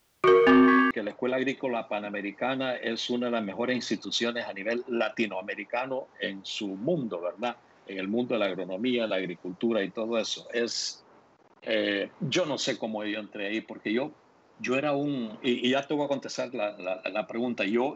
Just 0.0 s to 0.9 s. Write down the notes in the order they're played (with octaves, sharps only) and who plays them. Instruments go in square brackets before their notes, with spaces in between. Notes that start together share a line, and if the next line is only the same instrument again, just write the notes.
[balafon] F#4 A#4 [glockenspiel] C#6 C#7
[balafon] C4 [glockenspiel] D6 G6 F7
[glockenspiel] C#6 G#6 B6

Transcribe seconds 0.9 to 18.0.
que la Escuela Agrícola Panamericana es una de las mejores instituciones a nivel latinoamericano en su mundo, ¿verdad? En el mundo de la agronomía, la agricultura y todo eso. Es, eh, yo no sé cómo yo entré ahí, porque yo, yo era un, y, ya te voy a contestar la, la, pregunta, yo,